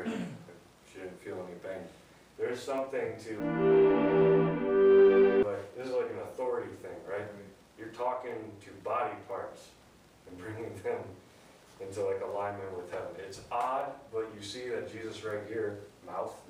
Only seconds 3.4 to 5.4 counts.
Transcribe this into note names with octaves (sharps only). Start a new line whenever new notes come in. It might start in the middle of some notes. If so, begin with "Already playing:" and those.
Already playing: E3 A#3 D4
G4
G4
G3 B3 D4 G4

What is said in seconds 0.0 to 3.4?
it, she didn't feel any pain. There's something to